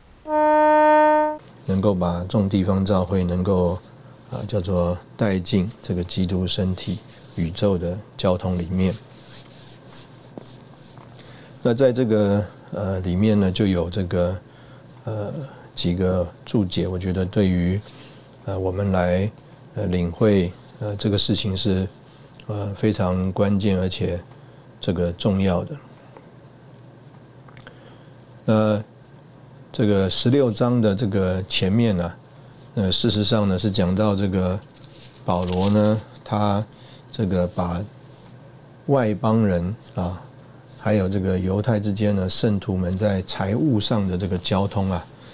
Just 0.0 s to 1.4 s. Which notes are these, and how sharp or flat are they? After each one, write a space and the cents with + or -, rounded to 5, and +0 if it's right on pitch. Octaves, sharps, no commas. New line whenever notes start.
D#4 -40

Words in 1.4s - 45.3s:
能够把众地方教会能够啊叫做带进这个基督身体宇宙的交通里面。那在这个呃里面呢，就有这个呃几个注解，我觉得对于。呃，我们来呃领会呃这个事情是呃非常关键而且这个重要的。那这个十六章的这个前面呢，呃事实上呢是讲到这个保罗呢，他这个把外邦人啊，还有这个犹太之间呢圣徒们在财务上的这个交通啊